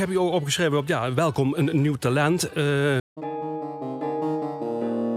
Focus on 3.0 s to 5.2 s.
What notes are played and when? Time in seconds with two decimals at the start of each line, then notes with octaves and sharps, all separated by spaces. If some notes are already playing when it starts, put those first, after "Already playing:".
3.17 D#3
3.22 D3 D#4 A#4 D#5 G#5
3.42 D#3
3.61 D3
3.82 C3
4.01 D3 D#4 A#4 D#5 G#5
4.22 D#3
4.42 D3
4.61 A#2
4.81 A#3 D#4 G4 C5 D#5